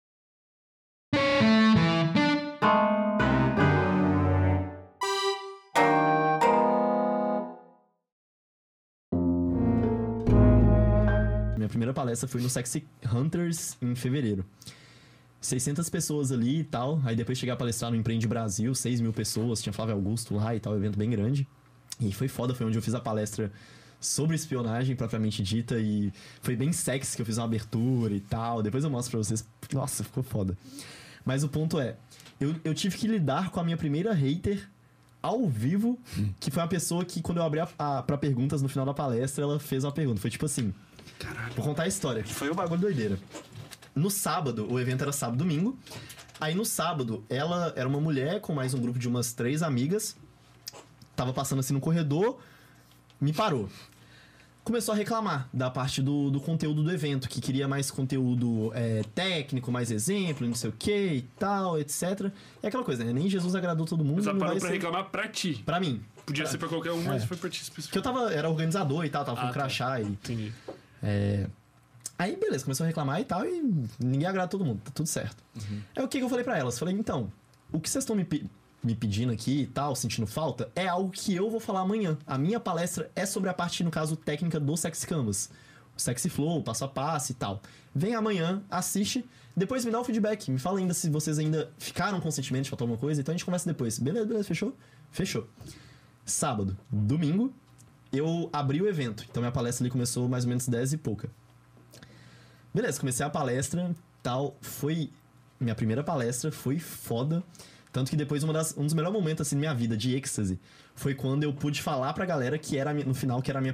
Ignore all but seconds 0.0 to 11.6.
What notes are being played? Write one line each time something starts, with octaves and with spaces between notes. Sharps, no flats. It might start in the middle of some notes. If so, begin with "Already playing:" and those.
D4 C#5
A3
E3
D4
G#3 A3 B3
C2 C3 B4
F#2 D3 G4 G#4 B4
G4 B5
D#3 F#3 A#3 D4 G5
F3 G#3 B3 A#4 C5
F2
A1 A#3
A4
A1 E2 G2 G#3 F4
E3 G#3
G6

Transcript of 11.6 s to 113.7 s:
Minha primeira palestra foi no Sexy Hunters em fevereiro. 600 pessoas ali e tal. Aí depois cheguei a palestrar no Empreende Brasil, 6 mil pessoas. Tinha Flávio Augusto lá e tal, evento bem grande. E foi foda, foi onde eu fiz a palestra sobre espionagem propriamente dita. E foi bem sexy que eu fiz uma abertura e tal. Depois eu mostro pra vocês. Nossa, ficou foda. Mas o ponto é, eu, eu tive que lidar com a minha primeira hater ao vivo, que foi uma pessoa que, quando eu abri a, a, pra perguntas no final da palestra, ela fez uma pergunta. Foi tipo assim: Caralho. Vou contar a história, que foi um bagulho doideira. No sábado, o evento era sábado e domingo. Aí no sábado, ela era uma mulher com mais um grupo de umas três amigas. Tava passando assim no corredor, me parou. Começou a reclamar da parte do, do conteúdo do evento, que queria mais conteúdo é, técnico, mais exemplo, não sei o que e tal, etc. É aquela coisa, né? Nem Jesus agradou todo mundo. Mas ela parou pra ser... reclamar pra ti. Pra mim. Podia ser pra qualquer um, mas É. foi pra ti Que eu específico. tava, era organizador e tal, tava com Ah, tá. crachá e Entendi. é... Aí, beleza, começou a reclamar e tal, e ninguém agrada todo mundo, tá tudo certo. Aí o que, que eu falei pra elas? Falei, então, o que vocês estão me, pe- me pedindo aqui e tal, sentindo falta, é algo que eu vou falar amanhã. A minha palestra é sobre a parte, no caso, técnica do Sexy Canvas. O Sexy Flow, passo a passo e tal. Vem amanhã, assiste, depois me dá o feedback. Me fala ainda se vocês ainda ficaram com sentimento de faltar alguma coisa, então a gente conversa depois. Beleza, beleza, fechou? Fechou. Sábado, domingo, eu abri o evento. Então minha palestra ali começou mais ou menos 10 e pouca. Beleza, comecei a palestra, tal, foi minha primeira palestra, foi foda. Tanto que depois das- um dos melhores momentos assim da minha vida de êxtase foi quando eu pude falar pra galera que era no final que era a minha